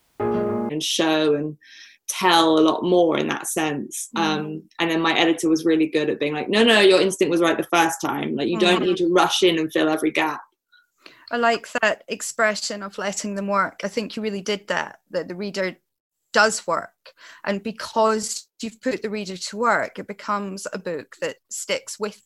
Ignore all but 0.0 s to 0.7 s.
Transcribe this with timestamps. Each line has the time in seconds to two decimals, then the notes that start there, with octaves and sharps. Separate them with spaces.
0.20 A#2 G#4
0.34 G#3
0.49 A#2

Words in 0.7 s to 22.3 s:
and show and tell a lot more in that sense. Mm. Um, and then my editor was really good at being like, no, no, your instinct was right the first time. Like you mm. don't need to rush in and fill every gap. I like that expression of letting them work. I think you really did that, that the reader does work. And because you've put the reader to work, it becomes a book that sticks with